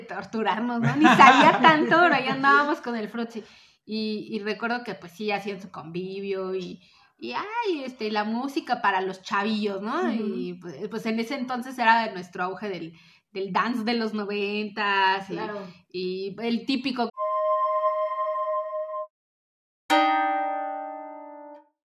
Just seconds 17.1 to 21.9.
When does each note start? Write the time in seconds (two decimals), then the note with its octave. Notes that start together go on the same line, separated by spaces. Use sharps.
17.16 D#5 C6
19.90 D4 D#4 G5 A#5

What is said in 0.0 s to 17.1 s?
torturarnos, ¿no? Ni sabía tanto, pero ahí andábamos con el frutzi. Y, y recuerdo que pues sí, hacían su convivio y, y ay, este, la música para los chavillos, ¿no? Y pues, pues en ese entonces era nuestro auge del, del dance de los noventas y, Claro. y el típico